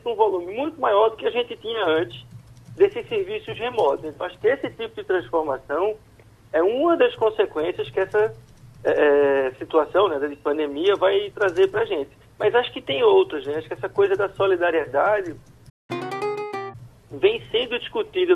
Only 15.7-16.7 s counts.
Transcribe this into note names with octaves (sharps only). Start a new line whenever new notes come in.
C3 D#3 F4
F#4
G4
G#4
G#4
A#2 G4